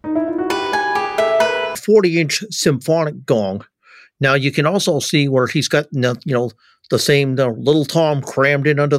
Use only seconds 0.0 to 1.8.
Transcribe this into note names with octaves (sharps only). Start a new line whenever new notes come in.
D#4
E4
F4
F#4
G4 B4
G4 G#5
G4 G#4
A4 E5
A#4 B4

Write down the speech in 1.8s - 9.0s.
40 inch symphonic gong. Now you can also see where he's got you know the same the little tom crammed in under